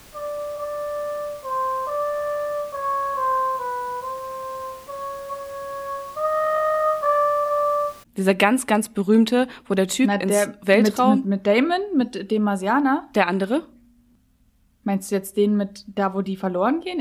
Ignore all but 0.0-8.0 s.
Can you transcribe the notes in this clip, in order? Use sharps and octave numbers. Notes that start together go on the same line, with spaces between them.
D5
D5
C5
D5
C#5
C5
B4
C5
C#5
C#5
D#5
D5
D5